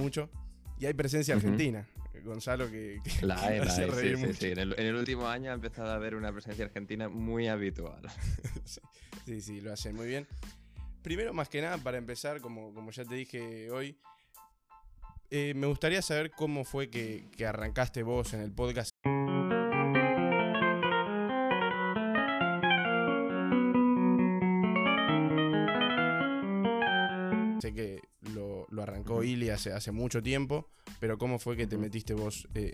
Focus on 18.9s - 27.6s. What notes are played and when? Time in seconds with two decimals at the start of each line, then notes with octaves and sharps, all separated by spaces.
19.06 C#3
19.28 F#3
19.51 A#3
19.72 C#3 G4
19.95 C4 G4
20.03 G#4
20.17 F3
20.32 A#4
20.39 A3
20.54 C#5
20.61 F3 C5
20.83 F3 B4
20.91 A#4
21.06 G#3
21.29 C4
21.51 F#3 B4
21.61 A#4
21.71 F#3 B4
21.96 A3
22.15 C#4 D#5
22.28 E5
22.41 F3 F5
22.63 F3 G#5
22.70 G5
22.78 F#5
22.85 A#3 F5
23.08 C#4
23.30 F#3
23.52 B3
23.74 B3
23.96 F#3
24.19 F#3
24.42 F#3
24.63 A3
24.76 C#5
24.86 C#4 D5
24.98 D#5
25.08 D#3 E5
25.30 D#3
25.38 D#5
25.53 G#3
25.68 E5
25.75 B3
25.81 D#5
25.90 E5
25.97 E3 F5
26.21 C#4
26.42 G3
26.65 A#3
26.82 G#5
26.86 F#3 G5
27.09 F#3
27.32 A3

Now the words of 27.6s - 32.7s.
Sé que lo, arrancó Ili hace, hace mucho tiempo, pero cómo fue que te metiste vos eh,